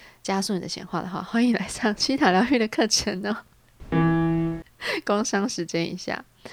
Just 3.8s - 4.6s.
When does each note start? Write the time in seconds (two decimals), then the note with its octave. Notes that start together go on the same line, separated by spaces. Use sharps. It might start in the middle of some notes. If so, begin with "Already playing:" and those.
3.92 E3